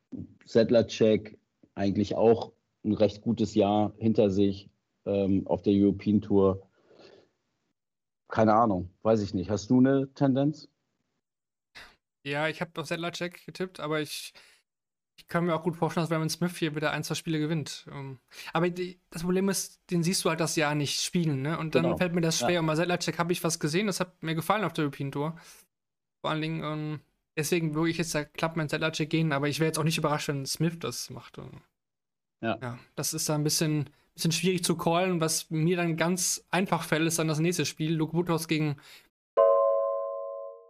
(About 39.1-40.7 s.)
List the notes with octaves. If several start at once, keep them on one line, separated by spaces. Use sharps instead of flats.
A#4 C#5 E5 C6